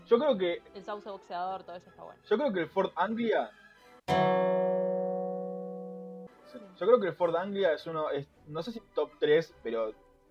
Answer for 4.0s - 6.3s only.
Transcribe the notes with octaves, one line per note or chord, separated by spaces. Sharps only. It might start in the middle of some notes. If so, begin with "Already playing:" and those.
E3 F#3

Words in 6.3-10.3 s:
yo creo que el Ford Anglia es uno es, no sé si top 3, pero